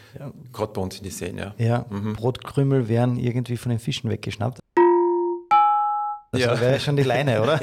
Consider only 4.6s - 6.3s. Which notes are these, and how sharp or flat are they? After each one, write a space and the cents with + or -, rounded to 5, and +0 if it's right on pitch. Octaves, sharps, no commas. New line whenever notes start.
F4 +0 A#5 +0
G#5 +5 E6 +0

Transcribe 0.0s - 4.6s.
ja. Gerade bei uns in die Seen, ja. Ja, mhm. Brotkrümel werden irgendwie von den Fischen weggeschnappt.